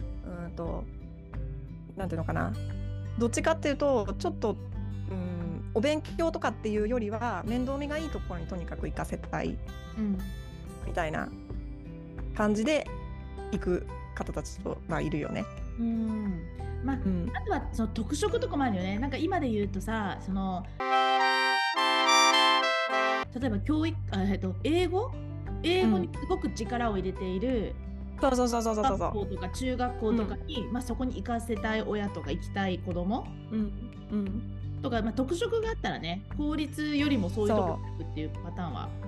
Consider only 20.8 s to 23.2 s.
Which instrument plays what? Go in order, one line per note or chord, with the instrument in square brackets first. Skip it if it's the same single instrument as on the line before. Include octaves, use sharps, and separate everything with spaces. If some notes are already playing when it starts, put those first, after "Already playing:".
Already playing: [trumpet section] C4 G4
E5 G5
G5 A#5
C4 E4 G4 A5 C6
A#5 D6
A5 C6
C5 E5
A3 C4 G4 C5 E5